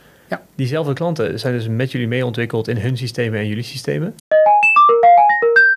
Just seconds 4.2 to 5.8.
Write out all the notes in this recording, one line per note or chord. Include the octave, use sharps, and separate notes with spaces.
D#5
G#5
E7
D6
A#4
F5
G#5
A#6
A#4
G6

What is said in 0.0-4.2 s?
Ja. Diezelfde klanten zijn dus met jullie mee ontwikkeld in hun systemen en jullie systemen.